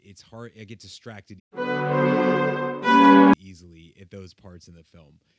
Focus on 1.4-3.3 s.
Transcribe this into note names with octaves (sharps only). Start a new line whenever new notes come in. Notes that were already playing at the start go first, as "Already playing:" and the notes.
D3 F#3 B3 B4
C5
G3 A#3 C#4 B4